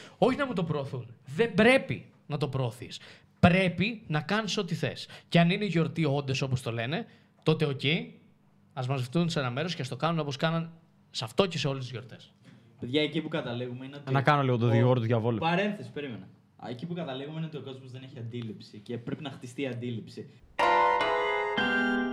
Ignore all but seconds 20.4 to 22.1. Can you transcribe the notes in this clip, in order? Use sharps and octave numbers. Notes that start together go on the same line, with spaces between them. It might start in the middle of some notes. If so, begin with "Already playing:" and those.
G3 F4 B4 A5 A#5 C6
E3 G#4 B4 C5 A#5
G#3 B3 G4 F6 G6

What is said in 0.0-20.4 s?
Όχι να μου το προωθούν. Δεν πρέπει να το προωθείς πρέπει να κάνεις ό,τι θες. Και αν είναι γιορτή όντως όπως το λένε, τότε OK, okay, ας μαζευτούν σε ένα μέρος και ας το κάνουν όπως κάναν σε αυτό και σε όλες τις γιορτές. Παιδιά, εκεί που καταλήγουμε είναι ότι. Να κάνω λίγο το δικηγόρο του διαβόλου. Παρένθεση, περίμενα. Εκεί που καταλήγουμε είναι ότι ο κόσμος δεν έχει αντίληψη και πρέπει να χτιστεί αντίληψη.